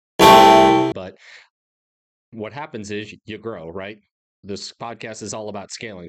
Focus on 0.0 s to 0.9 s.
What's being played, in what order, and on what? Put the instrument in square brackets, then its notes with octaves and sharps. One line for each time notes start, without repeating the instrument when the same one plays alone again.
[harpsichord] C2 A3 C4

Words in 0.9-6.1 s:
But what happens is you grow, right? this podcast is all about scaling.